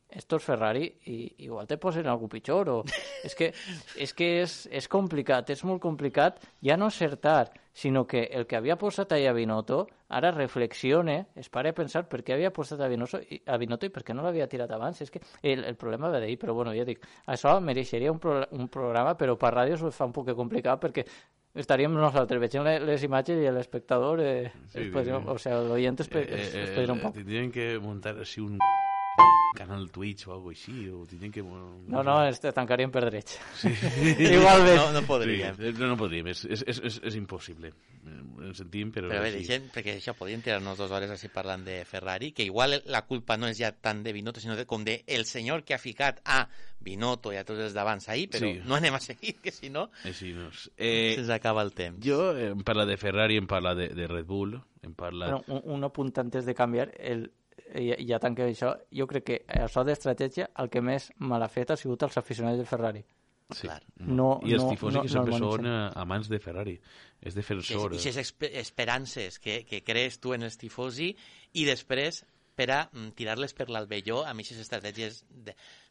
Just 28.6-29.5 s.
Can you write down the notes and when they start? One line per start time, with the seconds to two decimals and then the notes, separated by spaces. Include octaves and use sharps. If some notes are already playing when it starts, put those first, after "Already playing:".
Already playing: G5 B5
29.18 A5 C6